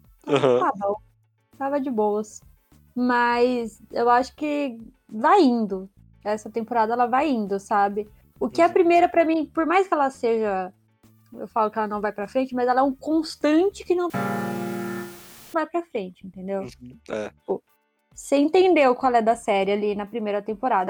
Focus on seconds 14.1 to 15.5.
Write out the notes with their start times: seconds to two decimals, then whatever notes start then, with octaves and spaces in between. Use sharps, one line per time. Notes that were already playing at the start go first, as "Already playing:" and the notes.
14.14 A#2 C#3 F3 G3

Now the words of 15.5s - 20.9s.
vai pra frente, entendeu? Uhum, É. Você entendeu qual é da série ali na primeira temporada.